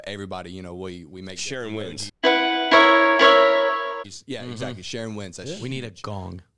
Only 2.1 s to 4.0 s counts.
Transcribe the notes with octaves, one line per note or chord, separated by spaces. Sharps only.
E4 B4 F#5
E4 A#4 C#5 E5
E4 A#4 C#5 E5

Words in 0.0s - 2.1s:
everybody, you know, we we make Sharing different wins.